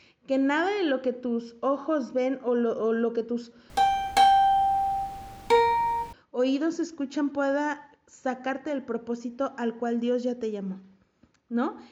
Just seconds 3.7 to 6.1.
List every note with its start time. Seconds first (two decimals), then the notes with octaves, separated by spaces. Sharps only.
3.77 G5
4.17 G5
5.50 A#4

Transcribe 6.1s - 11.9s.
oídos escuchan pueda sacarte del propósito al cual Dios ya te llamó. ¿No?